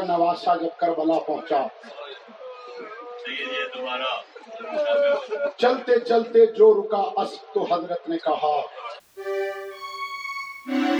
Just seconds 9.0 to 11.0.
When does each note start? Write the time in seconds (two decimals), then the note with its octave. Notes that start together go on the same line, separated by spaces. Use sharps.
9.15 G4 D5
9.69 C#6 C#7
10.65 C4 D4 E4 C#5 F#5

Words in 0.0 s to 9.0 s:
نواسا جب کربلا پہنچا۔ چلتے چلتے جو رکا اس تو حضرت نے کہا،